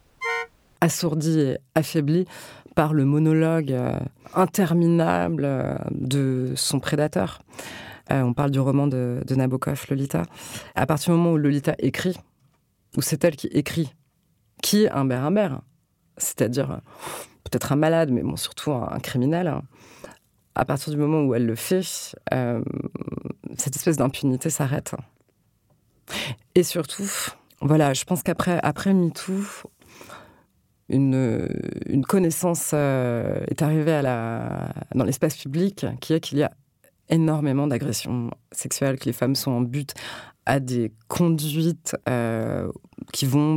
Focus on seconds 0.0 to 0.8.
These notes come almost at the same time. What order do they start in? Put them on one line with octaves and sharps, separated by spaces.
C6 A#4 F#5